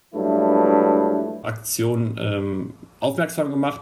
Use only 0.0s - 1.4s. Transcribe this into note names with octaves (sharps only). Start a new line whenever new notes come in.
A#1 G2 F#3 A3 E4 B4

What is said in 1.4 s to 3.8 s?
Aktion Aktion ähm, aufmerksam gemacht.